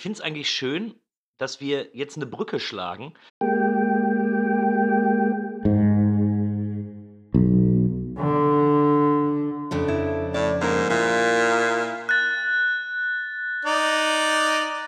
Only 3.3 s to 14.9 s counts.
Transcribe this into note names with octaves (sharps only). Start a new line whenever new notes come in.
G#3 A#3 G4 G5
G#2
B1
D3
F2 C#3 D4
E4
A2 D5
G#2 A#3 A#4
A#2 E4
F#6 A6
D#4 D5